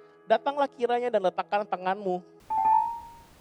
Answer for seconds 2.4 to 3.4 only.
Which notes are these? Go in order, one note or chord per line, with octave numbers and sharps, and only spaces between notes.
A5
G5
A5
A#5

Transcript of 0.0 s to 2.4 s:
Datanglah kiranya dan letakkan tanganmu